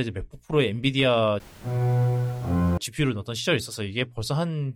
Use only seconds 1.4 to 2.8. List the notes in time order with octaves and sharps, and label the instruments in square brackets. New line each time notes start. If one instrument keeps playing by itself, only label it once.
[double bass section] B2
F2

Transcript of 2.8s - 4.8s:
GPU를 넣었던 시절이 있어서 이게 벌써 한